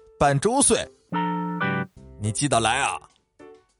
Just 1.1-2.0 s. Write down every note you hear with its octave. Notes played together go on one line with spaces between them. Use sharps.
F3 D4 A4 A#5
G#2 C#3 F#3 G4 B4 D5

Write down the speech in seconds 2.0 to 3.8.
你记得来啊。